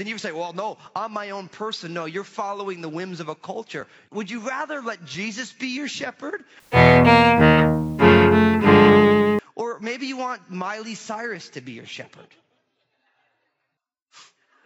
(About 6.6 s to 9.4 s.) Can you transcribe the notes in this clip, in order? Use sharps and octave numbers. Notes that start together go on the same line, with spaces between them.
E2 B2 B3
A#3
D#2 D#3
F#2 C#3 F3 A3
A3
G2 D3 F3 G#3